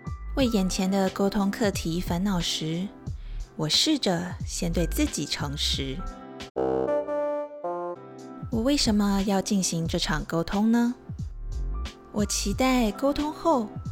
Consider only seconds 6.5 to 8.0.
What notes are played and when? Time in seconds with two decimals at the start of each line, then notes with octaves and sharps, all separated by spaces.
6.56 C2
6.87 D4
7.07 D4
7.64 F3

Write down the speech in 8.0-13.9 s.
我为什么要进行这场沟通呢？我期待沟通后。